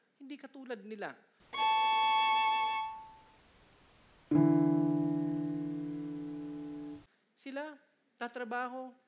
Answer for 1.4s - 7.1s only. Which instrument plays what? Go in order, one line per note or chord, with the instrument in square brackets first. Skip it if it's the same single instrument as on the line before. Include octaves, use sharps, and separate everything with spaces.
[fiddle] A5 C#6
[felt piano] D3 E3